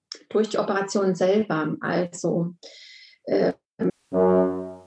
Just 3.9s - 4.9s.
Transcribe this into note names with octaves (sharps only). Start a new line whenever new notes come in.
F#2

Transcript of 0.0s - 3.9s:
durch die Operation selber. Also äh,